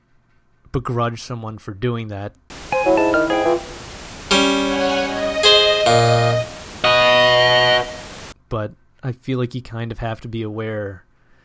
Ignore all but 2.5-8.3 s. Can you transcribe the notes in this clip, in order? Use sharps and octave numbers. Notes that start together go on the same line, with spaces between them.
C5 G#5
F#3 E4
G#2 A5
D#3 F6
G#2 G#4 G5
E3 F4
G3 C#4
C#5 F#5 G#5
D#5
G#4 C5
A#2
F#4 B4 D#5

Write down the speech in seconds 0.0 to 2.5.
begrudge someone for doing that,